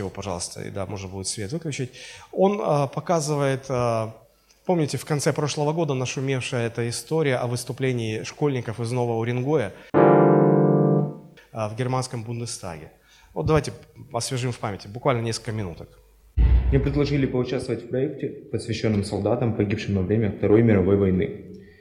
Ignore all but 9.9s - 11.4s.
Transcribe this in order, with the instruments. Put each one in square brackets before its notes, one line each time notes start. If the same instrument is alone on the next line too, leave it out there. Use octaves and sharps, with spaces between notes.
[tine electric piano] D3 E3 F3 G3 A#3